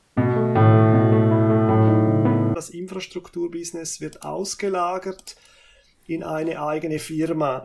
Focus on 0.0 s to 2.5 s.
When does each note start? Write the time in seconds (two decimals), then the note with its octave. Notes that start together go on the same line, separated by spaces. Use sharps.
0.17 B2 A3
0.36 A3
0.55 A2 D#3
0.74 A3
0.92 B2 E4
1.12 A3
1.31 E4
1.50 A3
1.69 A2 F#3
1.88 D#4
2.07 C#3
2.25 B3